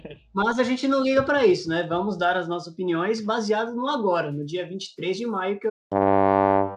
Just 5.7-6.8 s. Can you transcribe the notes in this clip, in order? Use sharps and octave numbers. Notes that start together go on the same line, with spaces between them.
G2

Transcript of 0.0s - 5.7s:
mas a gente não liga para isso, né? Vamos dar as nossas opiniões baseadas no agora, no dia 23 de maio, que é